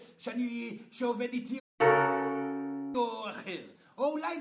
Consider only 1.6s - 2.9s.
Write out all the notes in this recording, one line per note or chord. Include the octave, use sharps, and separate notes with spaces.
C#3 F#4 A4 A#4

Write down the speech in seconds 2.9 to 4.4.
או אחר. או אולי